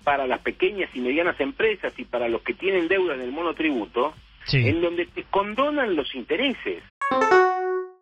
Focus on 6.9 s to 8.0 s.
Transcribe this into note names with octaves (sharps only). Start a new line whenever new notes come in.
C#5
C4
A4
F#4